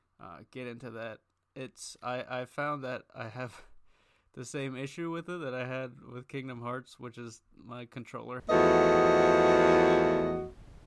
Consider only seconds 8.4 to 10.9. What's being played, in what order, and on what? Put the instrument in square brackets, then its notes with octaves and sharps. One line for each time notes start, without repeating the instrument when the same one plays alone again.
[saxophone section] E2 F3 A3 B3 F#4 D#5